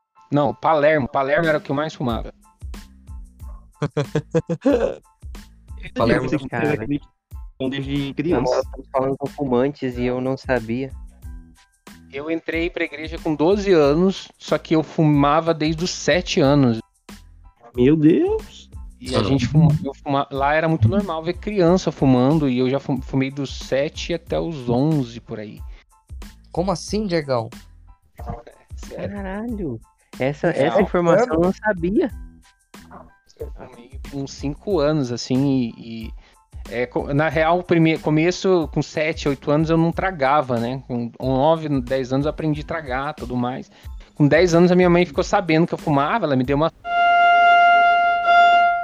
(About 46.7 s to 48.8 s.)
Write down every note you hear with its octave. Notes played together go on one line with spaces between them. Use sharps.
F5
F5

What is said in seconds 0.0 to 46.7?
Não, Palermo. Palermo era o que eu mais fumava. Palermo, que cara. desde criança. estamos falando com fumantes e eu não sabia. Eu entrei pra igreja com 12 anos, só que eu fumava desde os 7 anos. Meu Deus. E a gente fuma, lá era muito normal ver criança fumando e eu já fum- fumei dos 7 até os 11 por aí. Como assim, Diegão? Sério. Caralho. Essa, essa informação eu não sabia. Eu fumei uns 5 anos, assim, e. e, é, na real, o prime- começo, com 7, 8 anos, eu não tragava, né? Com 9, 10 anos eu aprendi a tragar tudo mais. Com 10 anos a minha mãe ficou sabendo que eu fumava, ela me deu uma